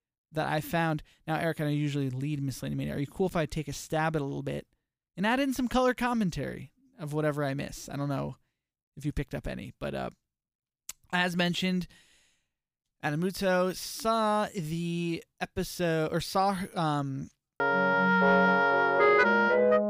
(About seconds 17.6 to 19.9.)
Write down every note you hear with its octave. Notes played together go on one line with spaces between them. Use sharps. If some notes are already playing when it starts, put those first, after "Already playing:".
Already playing: C#3 A#4
F#3
F#3
C#3
C#3
F#3
A#2 G#4
B4
G#3 A#4
G#3 B4
D#5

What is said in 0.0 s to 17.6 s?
that I found. Now, Eric, and I usually lead Miscellaneous Mania. Are you cool if I take a stab at a little bit and add in some color commentary of whatever I miss? I don't know if you picked up any, but uh, as mentioned, Adam Muto saw the episode or saw um,